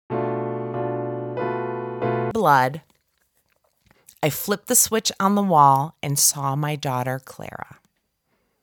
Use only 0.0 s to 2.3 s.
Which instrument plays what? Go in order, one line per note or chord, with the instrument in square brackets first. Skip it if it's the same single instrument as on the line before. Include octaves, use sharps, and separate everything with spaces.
[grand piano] B2 A3 D4 F4
B2 A3 D4 F4
B2 A3 F4 B4
B2 A3 F4 B4